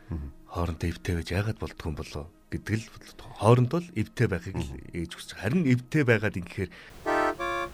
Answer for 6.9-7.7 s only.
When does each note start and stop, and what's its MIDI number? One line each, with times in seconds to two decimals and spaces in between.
7.06 7.29 63
7.06 7.29 65
7.06 7.29 67
7.06 7.29 69
7.06 7.29 76
7.39 7.64 65
7.39 7.64 73
7.39 7.64 86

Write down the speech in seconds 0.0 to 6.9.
Хоорондоо эвтэй байж яагаад болдгоо юм болоо гэдэг л хоорондоо л эвтэй байхыг л ээж хүсэж. Харин эвтэй байгаад ингэхээр